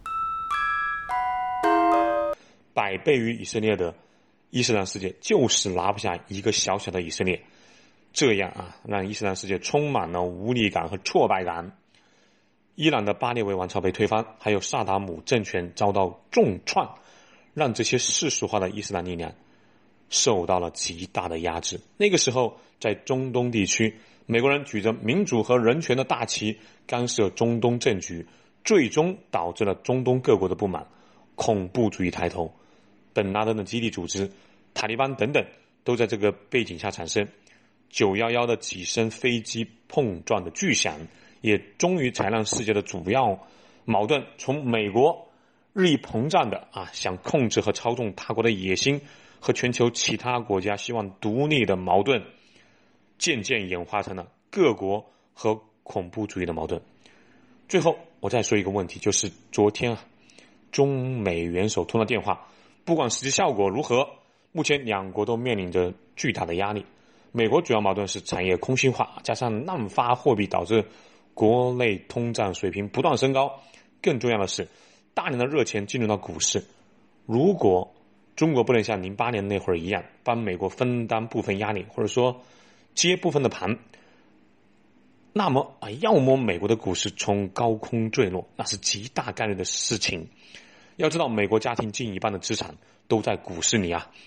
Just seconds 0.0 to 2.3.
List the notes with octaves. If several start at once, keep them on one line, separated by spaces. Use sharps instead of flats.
E6
D6 E6 G#6
F#5 B5
E4 G#4 F5 A#5 C6 G6
D5 D#6